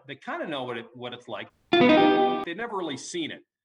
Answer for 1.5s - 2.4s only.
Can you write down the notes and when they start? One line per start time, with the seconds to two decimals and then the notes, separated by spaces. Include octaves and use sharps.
1.73 F4
1.81 B3
1.89 D#4
1.97 G4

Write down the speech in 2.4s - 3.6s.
They've never really seen it.